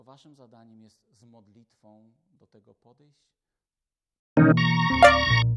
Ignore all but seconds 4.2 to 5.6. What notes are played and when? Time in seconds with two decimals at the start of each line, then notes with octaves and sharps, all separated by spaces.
4.37 B2 D#3 E3 A#3 C#4 D#4
4.57 A#5 C#6
4.90 D1 G#1 C4
5.03 D5 F5
5.26 B1 A#2